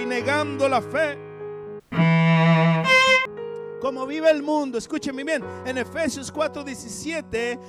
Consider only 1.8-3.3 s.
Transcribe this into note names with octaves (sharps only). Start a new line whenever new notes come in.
E3
C5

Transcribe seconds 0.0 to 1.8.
y negando la fe.